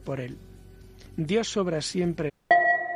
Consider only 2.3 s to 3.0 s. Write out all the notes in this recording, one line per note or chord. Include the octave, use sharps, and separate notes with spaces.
F5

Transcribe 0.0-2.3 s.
por él. Dios obra siempre